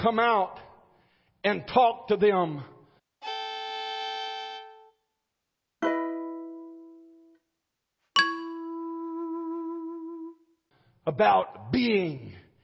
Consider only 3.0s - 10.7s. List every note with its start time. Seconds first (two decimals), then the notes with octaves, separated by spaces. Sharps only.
3.23 A4 G5
5.82 E4 B4 D#5
8.16 E4 C#6 G#6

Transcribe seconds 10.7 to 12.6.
about being